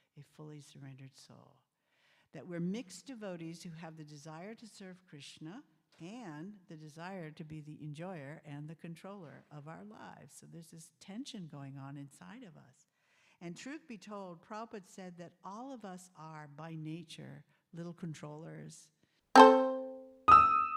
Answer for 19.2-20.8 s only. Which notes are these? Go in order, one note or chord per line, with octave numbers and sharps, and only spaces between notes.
C4 A4 C5
D#6 E6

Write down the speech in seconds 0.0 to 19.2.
a fully surrendered soul. that we're mixed devotees who have the desire to serve Krishna and the desire to be the enjoyer and the controller of our lives. So there's this tension going on inside of us. And truth be told, Prabhupada said that all of us are, by nature, little controllers,